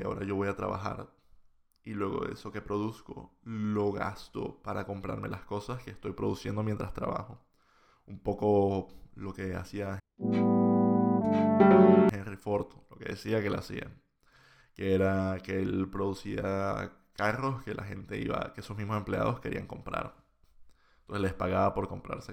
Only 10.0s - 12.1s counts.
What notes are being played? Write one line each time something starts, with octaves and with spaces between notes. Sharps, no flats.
A2 G3 B3
G2 D3 A3
G3
F#3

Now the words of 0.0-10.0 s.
ahora yo voy a trabajar y luego eso que produzco lo gasto para comprarme las cosas que estoy produciendo mientras trabajo. Un poco lo que hacía